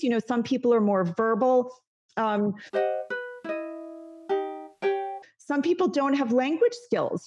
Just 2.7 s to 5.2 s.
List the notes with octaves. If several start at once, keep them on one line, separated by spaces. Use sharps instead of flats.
G4 C5 D#5 F#5
B4
E4 D#5
D#4 G4
G4 C#5 G5